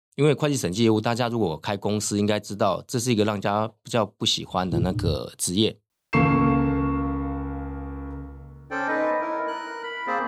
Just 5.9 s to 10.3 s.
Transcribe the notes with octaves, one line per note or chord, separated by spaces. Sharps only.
C#2 A#3 A4 C#6 C7 E7
C#4 A4 C5 D5 G5
D#4 B4 D#5
E4 A#4
A#4 F#6
B5
A#3 C4 G#4 C5 D5